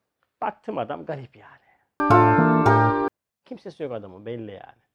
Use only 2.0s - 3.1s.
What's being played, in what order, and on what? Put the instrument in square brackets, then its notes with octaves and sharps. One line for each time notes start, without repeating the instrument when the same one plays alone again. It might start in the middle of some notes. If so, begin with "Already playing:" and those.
Already playing: [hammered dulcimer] D4 G4
[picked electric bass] A2 [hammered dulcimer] F4 A4
[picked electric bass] E3 A#3
[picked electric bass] A2 [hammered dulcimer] G4 A#4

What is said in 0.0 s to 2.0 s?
Baktım adam garip yani.